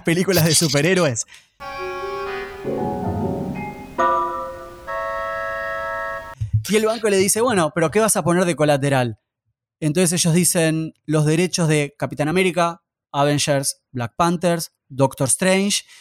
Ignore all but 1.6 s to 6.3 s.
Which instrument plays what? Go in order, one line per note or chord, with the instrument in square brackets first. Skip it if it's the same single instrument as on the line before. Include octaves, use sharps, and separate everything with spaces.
[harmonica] C#4 G5
[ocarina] F#4
G4
[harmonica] G#3 B3
[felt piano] C#3 A3 F#4 G4 B4 C5
E1 F#3 G#4 F#5 G#5
D#1 G#2 D#5 F5 A5
E1 D3 F#3 G3 C4
G#5 C7 D#7
[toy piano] F4 C5 E5 D6 E6
[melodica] C#5 E5 A#5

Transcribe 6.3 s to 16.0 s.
Y el banco le dice, bueno, pero ¿qué vas a poner de colateral? Entonces ellos dicen los derechos de Capitán América, Avengers, Black Panthers, Doctor Strange